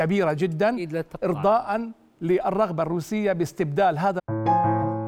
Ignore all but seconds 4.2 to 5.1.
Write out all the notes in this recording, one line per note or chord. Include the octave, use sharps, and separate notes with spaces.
A2
F3 G#5
A2
A2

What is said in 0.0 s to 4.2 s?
كبيرة جدا أكيد إرضاء للرغبة الروسية باستبدال هذا